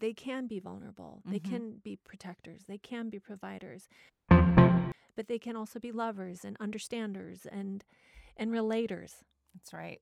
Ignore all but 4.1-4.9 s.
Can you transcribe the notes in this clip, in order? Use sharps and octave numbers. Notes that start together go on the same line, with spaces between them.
E2 F3
C3 F3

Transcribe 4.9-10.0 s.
but they can also be lovers and understanders and and relators. That's right.